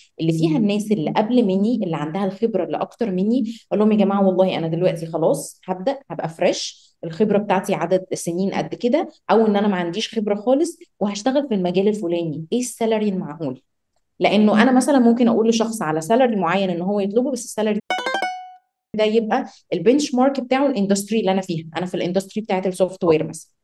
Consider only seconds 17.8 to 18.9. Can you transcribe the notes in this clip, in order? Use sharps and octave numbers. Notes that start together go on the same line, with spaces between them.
F#5
B4
C5
G5
F#5